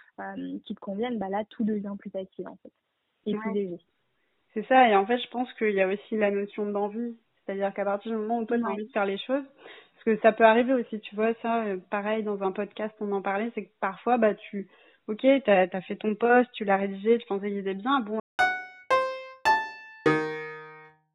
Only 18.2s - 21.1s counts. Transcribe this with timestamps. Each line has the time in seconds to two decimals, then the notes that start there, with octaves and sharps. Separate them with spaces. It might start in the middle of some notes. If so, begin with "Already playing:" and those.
18.39 F#5
18.90 C5
19.45 A5
20.06 D#3